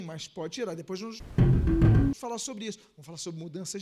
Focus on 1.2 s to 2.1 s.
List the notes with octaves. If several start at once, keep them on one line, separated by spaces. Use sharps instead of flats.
A#2
D#1
E4
A2 D3
C#4